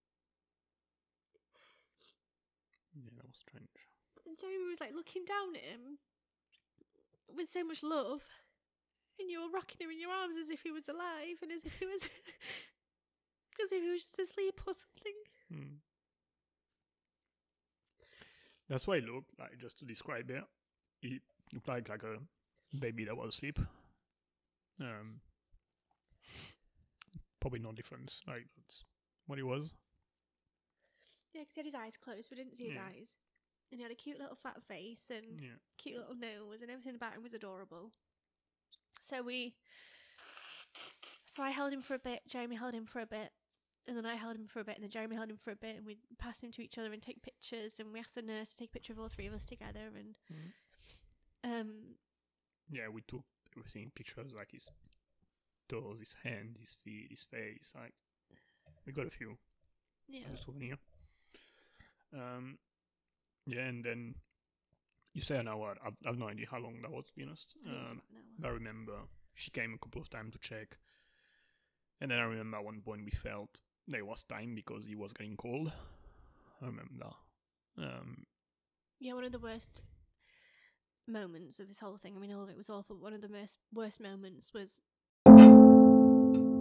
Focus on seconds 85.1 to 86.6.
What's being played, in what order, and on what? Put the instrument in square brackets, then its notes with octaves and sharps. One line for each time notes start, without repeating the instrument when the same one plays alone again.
[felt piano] A3 C4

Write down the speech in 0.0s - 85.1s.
yeah, that was strange. And Jeremy was like looking down at him with so much love. And you were rocking him in your arms as if he was alive and as if he was as if he was just asleep or something. Hmm. That's why he looked like. Just to describe it, he looked like like a baby that was asleep. Um, probably no difference. Like that's what he was. Yeah, because he had his eyes closed, we didn't see his Yeah. eyes. And he had a cute little fat face and Yeah. cute little nose, and everything about him was adorable. So we. So I held him for a bit, Jeremy held him for a bit, and then I held him for a bit, and then Jeremy held him for a bit, and we'd pass him to each other and take pictures, and we asked the nurse to take a picture of all three of us together, and. Mhm. Um, Yeah, we took everything pictures like his toes, his hands, his feet, his face. Like we got a few yeah. as a souvenir. Um, yeah, and then you say an hour. I've, I've no idea how long that was. To be honest, I um, hour. I remember she came a couple of times to check, and then I remember at one point we felt there was time because he was getting cold. I remember that. Um, Yeah, one of the worst moments of this whole thing. I mean, all of it was awful. But one of the most worst moments was